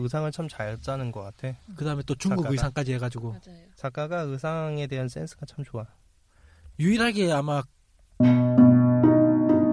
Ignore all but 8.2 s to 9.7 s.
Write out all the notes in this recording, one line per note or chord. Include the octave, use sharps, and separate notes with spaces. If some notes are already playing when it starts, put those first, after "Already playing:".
Already playing: B2
B2
D#4
D#4